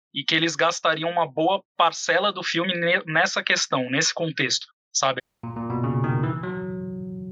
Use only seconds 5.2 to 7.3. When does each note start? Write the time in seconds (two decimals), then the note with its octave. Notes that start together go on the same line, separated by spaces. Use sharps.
5.43 A#2
5.57 A#2
5.70 B2
5.84 C#3
6.04 D#3
6.23 E3
6.43 F#3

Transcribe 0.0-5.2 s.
e que eles gastariam uma boa parcela do filme nessa questão, nesse contexto, sabe?